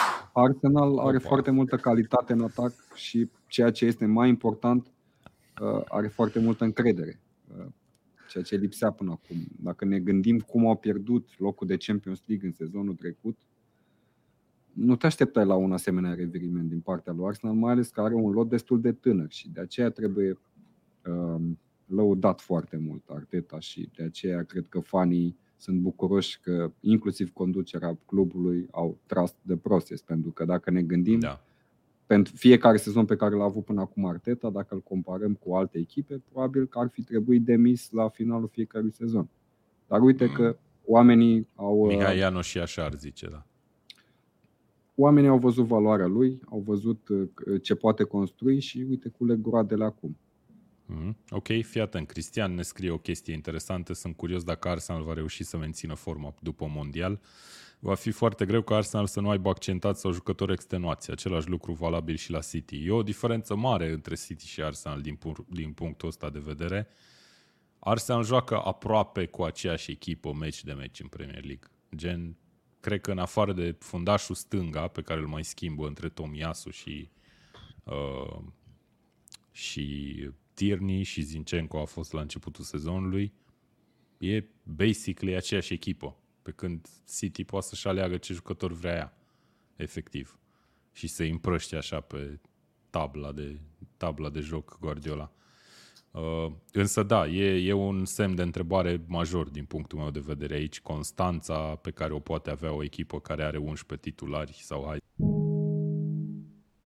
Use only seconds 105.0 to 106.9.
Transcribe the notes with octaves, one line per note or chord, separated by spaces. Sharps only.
D#3 G#3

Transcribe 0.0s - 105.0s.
Arsenal are Opa. foarte multă calitate în atac și ceea ce este mai important, uh, are foarte multă încredere. Uh, Ceea ce lipsea până acum. Dacă ne gândim cum au pierdut locul de Champions League în sezonul trecut, nu te așteptai la un asemenea reviriment din partea lui Arsenal, mai ales că are un lot destul de tânăr și de aceea trebuie um, lăudat foarte mult Arteta și de aceea cred că fanii sunt bucuroși că inclusiv conducerea clubului au trust de process, pentru că dacă ne gândim, Da. pentru fiecare sezon pe care l-a avut până acum Arteta, dacă îl comparăm cu alte echipe, probabil că ar fi trebuit demis la finalul fiecărui sezon. Dar uite Mm. că oamenii au, Mihai Ianoș și așa ar zice, da. oamenii au văzut valoarea lui, au văzut uh, ce poate construi și uite culeg roadele acum. Mhm. Ok, fii atent. Cristian ne scrie o chestie interesantă. Sunt curios dacă Arsenal va reuși să mențină forma după mondial. Va fi foarte greu ca Arsenal să nu aibă accentat sau jucători extenuați. Același lucru valabil și la City. E o diferență mare între City și Arsenal din, pur- din punctul ăsta de vedere. Arsenal joacă aproape cu aceeași echipă meci de meci în Premier League. Gen, cred că în afară de fundașul stânga pe care îl mai schimbă între Tomiasu și uh, și Tierney și Zinchenko a fost la începutul sezonului, e basically aceeași echipă, pe când City poate să-și aleagă ce jucător vrea ea, efectiv. și să împrăște așa pe tabla de, tabla de joc Guardiola. Uh, însă da, e, e un semn de întrebare major din punctul meu de vedere aici, constanța pe care o poate avea o echipă care are 11 titulari sau hai